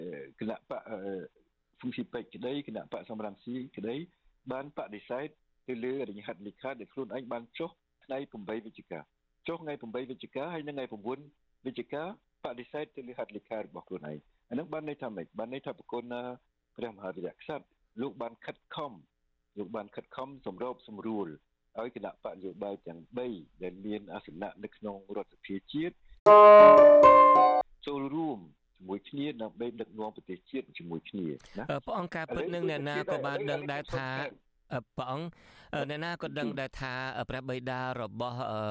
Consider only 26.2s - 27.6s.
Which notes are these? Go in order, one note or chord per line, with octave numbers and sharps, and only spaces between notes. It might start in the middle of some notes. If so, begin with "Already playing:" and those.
G#3
D4
D5
C5
F#5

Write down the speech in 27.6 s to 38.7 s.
ចូលរួមជាមួយគ្នាដើម្បីដឹកនាំប្រទេសជាតិជាមួយគ្នាណាព្រះអង្គការពិតនឹងអ្នកណាក៏បានដឹងដែរថាព្រះអង្គអ្នកណាក៏ដឹងដែរថាព្រះបិតារបស់